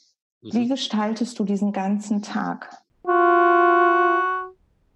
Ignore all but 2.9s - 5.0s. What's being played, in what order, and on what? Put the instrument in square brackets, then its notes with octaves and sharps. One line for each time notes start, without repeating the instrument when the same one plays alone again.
[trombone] F4 [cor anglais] F#4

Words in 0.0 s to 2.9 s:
Mhm. Wie gestaltest du diesen ganzen Tag?